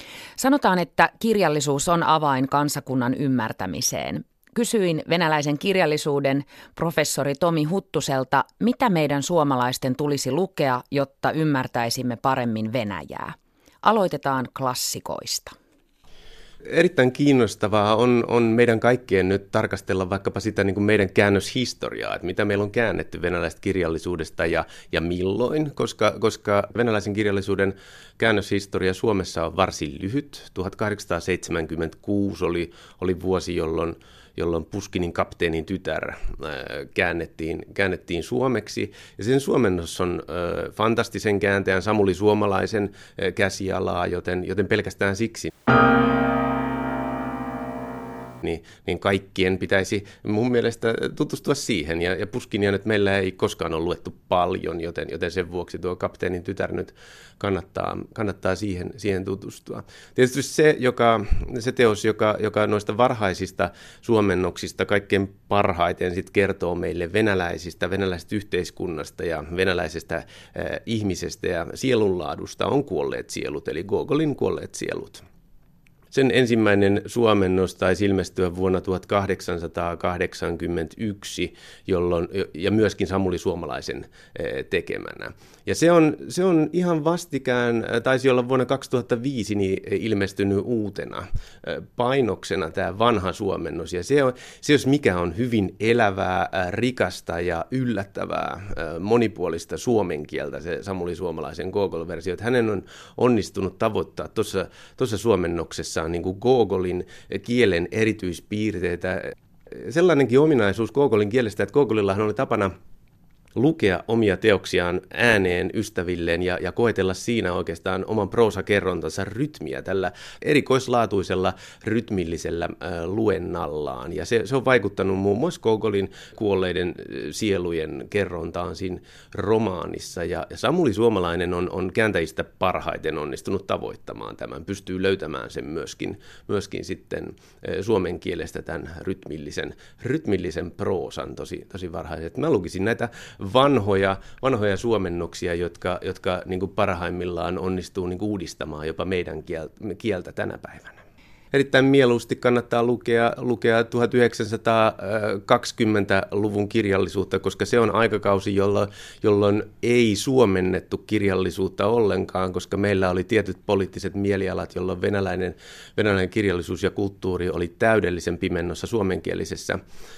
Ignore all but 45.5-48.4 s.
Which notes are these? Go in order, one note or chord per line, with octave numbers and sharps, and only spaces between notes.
B1 C3 A#3 G5 D#6 F6